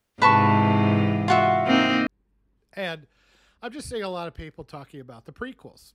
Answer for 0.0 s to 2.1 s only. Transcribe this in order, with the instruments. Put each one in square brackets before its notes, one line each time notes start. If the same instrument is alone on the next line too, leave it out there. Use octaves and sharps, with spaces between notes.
[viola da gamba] G#2 C3 E3 [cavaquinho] B4 A5 C#6
[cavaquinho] F4 F#4 E5
[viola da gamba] A#3 C4 D#4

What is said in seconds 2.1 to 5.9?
And I'm just seeing a lot of people talking about the prequels.